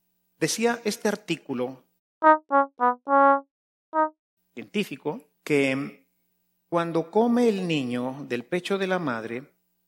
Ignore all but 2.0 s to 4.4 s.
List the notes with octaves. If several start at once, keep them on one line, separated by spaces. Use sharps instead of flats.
D#4
C#4
B3
C#4
D#4